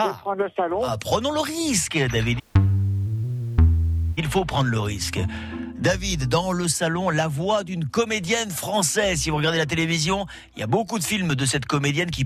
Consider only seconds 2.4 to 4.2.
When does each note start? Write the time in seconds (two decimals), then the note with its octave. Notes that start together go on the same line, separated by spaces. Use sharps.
2.55 G2
3.06 A2
3.24 B2
3.41 A#2
3.58 E2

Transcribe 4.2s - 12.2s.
Il faut prendre le risque. David, dans le salon, la voix d'une comédienne française. Si vous regardez la télévision, il y a beaucoup de films de cette comédienne qui